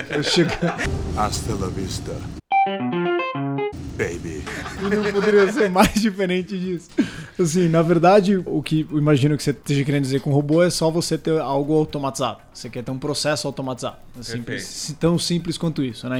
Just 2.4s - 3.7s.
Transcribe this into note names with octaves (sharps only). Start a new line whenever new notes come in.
G5
G3
B2
F3
F4
C5
C#3
G#4